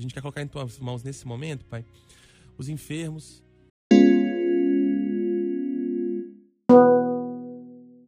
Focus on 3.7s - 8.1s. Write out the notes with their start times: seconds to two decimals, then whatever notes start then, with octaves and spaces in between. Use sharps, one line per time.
3.91 G#3 B3 C#4 F4
6.69 B3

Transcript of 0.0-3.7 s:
A gente quer colocar em tuas mãos nesse momento, Pai, os enfermos,